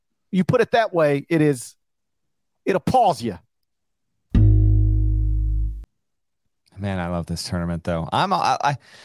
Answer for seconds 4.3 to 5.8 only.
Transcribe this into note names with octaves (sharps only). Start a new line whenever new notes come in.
G#1